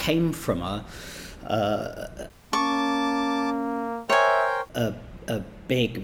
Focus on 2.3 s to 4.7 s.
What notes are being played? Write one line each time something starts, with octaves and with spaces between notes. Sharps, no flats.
A#3 C#4 A5 C#6 D6
A#4 C5 C#5 E5 G5 G#5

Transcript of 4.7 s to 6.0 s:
a, a big